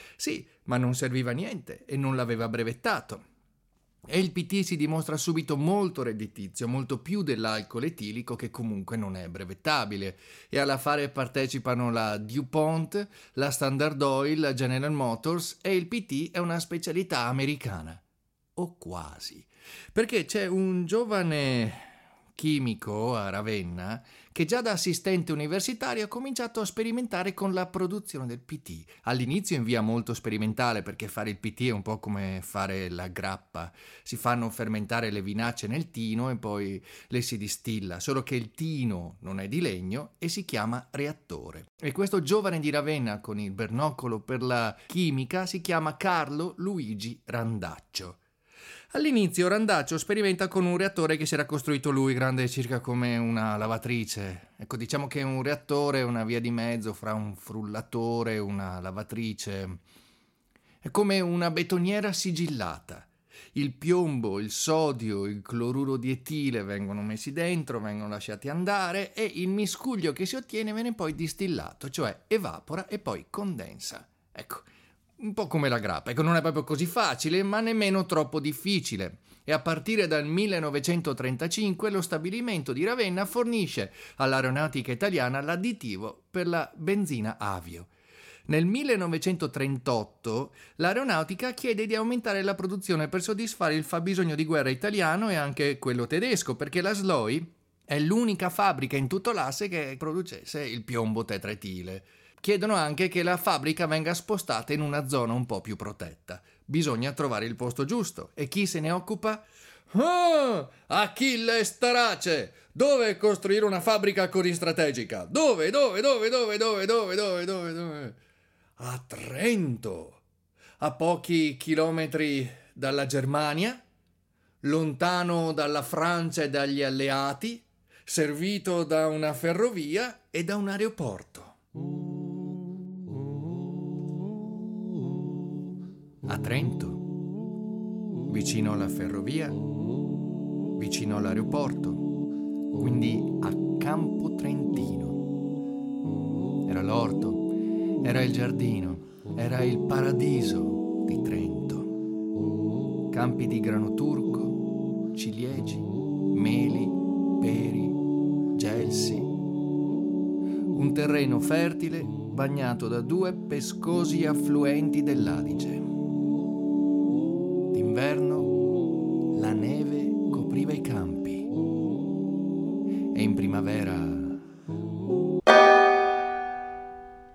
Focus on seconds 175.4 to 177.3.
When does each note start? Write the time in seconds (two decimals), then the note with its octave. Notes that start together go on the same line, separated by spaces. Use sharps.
175.47 B3 G4 D#5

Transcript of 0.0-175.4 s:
Sì, ma non serviva a niente e non l'aveva brevettato. E il PT si dimostra subito molto redditizio, molto più dell'alcol etilico che comunque non è brevettabile. E all'affare partecipano la DuPont, la Standard Oil, la General Motors e il PT è una specialità americana. O quasi. Perché c'è un giovane chimico a Ravenna che già da assistente universitario ha cominciato a sperimentare con la produzione del PT. All'inizio in via molto sperimentale perché fare il PT è un po' come fare la grappa. Si fanno fermentare le vinacce nel tino e poi le si distilla, solo che il tino non è di legno e si chiama reattore. E questo giovane di Ravenna con il bernocolo per la chimica si chiama Carlo Luigi Randaccio. All'inizio Randaccio sperimenta con un reattore che si era costruito lui, grande circa come una lavatrice. Ecco, diciamo che è un reattore, una via di mezzo fra un frullatore e una lavatrice. È come una betoniera sigillata. Il piombo, il sodio, il cloruro di etile vengono messi dentro, vengono lasciati andare e il miscuglio che si ottiene viene poi distillato, cioè evapora e poi condensa. Ecco, un po' come la grappa, ecco non è proprio così facile, ma nemmeno troppo difficile. E a partire dal 1935 lo stabilimento di Ravenna fornisce all'aeronautica italiana l'additivo per la benzina avio. Nel 1938 l'aeronautica chiede di aumentare la produzione per soddisfare il fabbisogno di guerra italiano e anche quello tedesco, perché la SLOI è l'unica fabbrica in tutto l'asse che producesse il piombo tetretile. Chiedono anche che la fabbrica venga spostata in una zona un po' più protetta. Bisogna trovare il posto giusto. E chi se ne occupa? Ah, Achille Starace! Dove costruire una fabbrica così strategica? Dove, dove, dove, dove, dove, dove, dove, dove, dove? A Trento! A pochi chilometri dalla Germania, lontano dalla Francia e dagli alleati, servito da una ferrovia e da un aeroporto. Trento, vicino alla ferrovia, vicino all'aeroporto, quindi a Campo Trentino. Era l'orto, era il giardino, era il paradiso di Trento. Campi di grano turco, ciliegie, meli, peri, gelsi. Un terreno fertile bagnato da due pescosi affluenti dell'Adige d'inverno la neve copriva i campi e in primavera